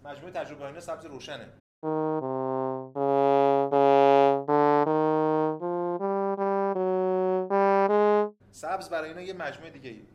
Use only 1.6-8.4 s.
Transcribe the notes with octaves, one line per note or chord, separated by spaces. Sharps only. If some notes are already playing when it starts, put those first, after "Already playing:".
D#3
C3
C#3
C#3
D3
D#3
F3
G3
G3
F#3
G3
G#3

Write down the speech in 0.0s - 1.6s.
مجموعه تجربه های اونا سبز روشنه.